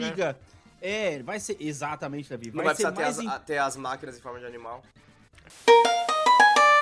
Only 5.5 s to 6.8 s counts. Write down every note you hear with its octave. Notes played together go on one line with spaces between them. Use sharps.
A#4
F5
D#5
B5
G#5
D5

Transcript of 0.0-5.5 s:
intriga. É, vai ser. Exatamente, Davi. Não Vai, vai ser precisar ter mais as, in- a- ter as máquinas em forma de animal.